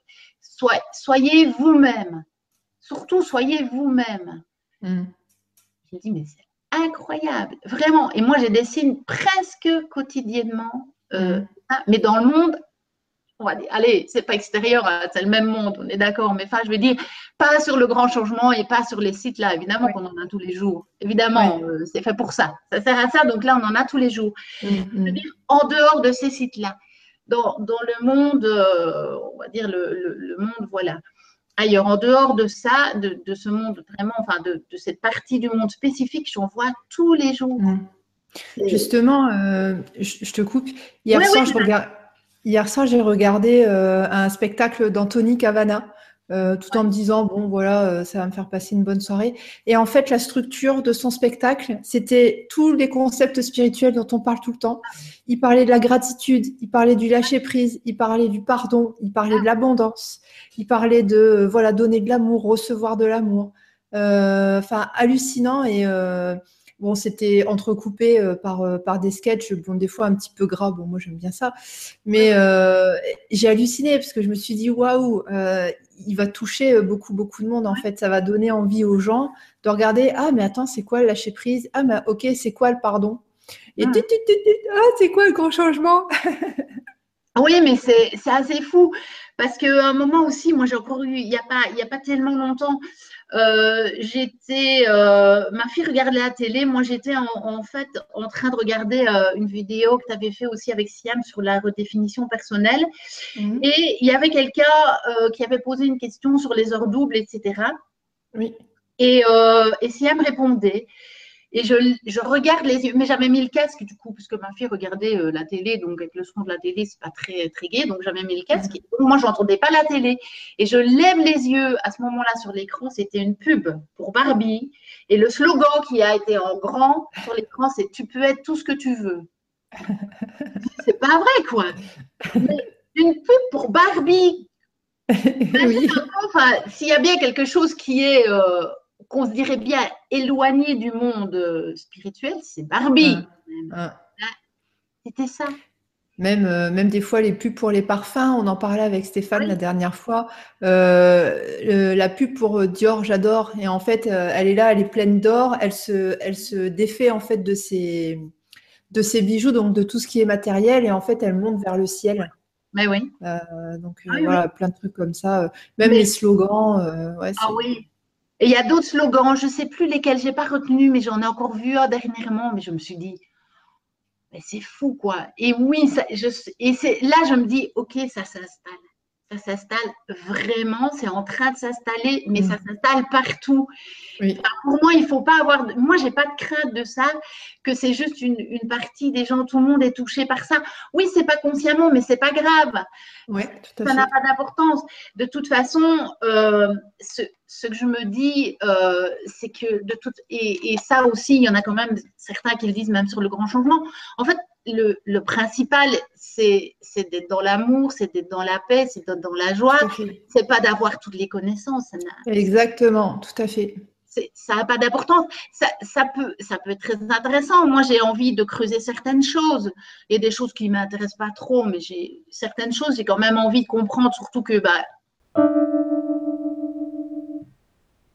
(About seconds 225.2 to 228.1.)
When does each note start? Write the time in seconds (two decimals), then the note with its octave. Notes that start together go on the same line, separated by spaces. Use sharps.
225.35 D4 D#4 D5 E5